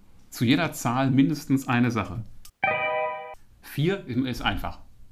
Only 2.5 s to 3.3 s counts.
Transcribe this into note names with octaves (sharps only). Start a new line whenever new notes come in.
B4 D#5 G5 B5